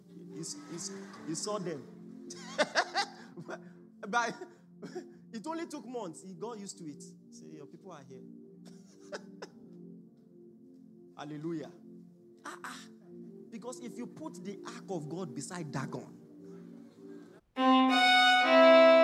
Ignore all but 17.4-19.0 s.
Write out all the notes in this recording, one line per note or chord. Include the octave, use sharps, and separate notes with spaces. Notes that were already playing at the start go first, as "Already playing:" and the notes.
C4
F#5 D#6
C4 E4